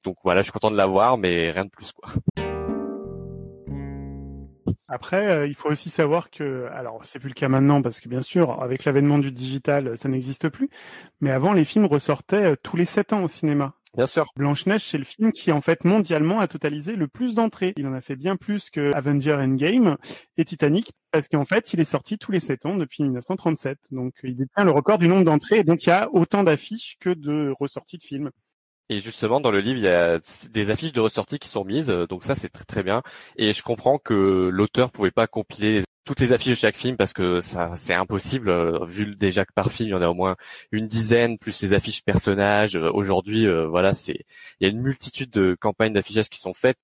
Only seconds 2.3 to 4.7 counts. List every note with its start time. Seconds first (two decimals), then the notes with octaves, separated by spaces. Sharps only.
2.37 D#2 G3 A#3 B3
2.68 A3 C#4 D4
3.04 F1
3.67 C#2 C#3